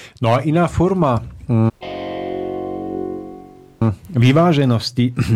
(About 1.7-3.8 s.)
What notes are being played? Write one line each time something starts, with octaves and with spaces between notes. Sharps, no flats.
F#1 F#4 C5 D#5 F5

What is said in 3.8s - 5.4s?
vyváženosti